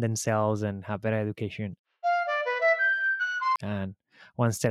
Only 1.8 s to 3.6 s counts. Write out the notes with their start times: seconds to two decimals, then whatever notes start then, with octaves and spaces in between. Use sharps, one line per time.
2.03 F5
2.26 D5
2.45 B4
2.60 E5
2.78 G6
3.19 F#6
3.40 C6